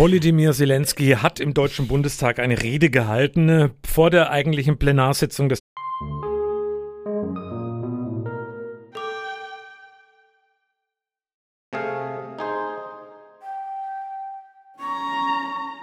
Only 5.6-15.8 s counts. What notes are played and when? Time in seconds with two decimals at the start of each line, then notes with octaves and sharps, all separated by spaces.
5.77 C6
6.01 D2
6.23 G#4
7.06 G#3
7.23 F#2
7.36 D#6
7.51 A#2
7.83 B2
8.06 A2
8.26 A#4
8.95 A4 G5 D6
11.73 C3 A3 G#4 F5
12.39 D#4 G#4 C5
13.42 G5
14.79 C#4 A#5 C#6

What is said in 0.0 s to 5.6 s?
Volodymyr Zelensky hat im Deutschen Bundestag eine Rede gehalten äh, vor der eigentlichen Plenarsitzung des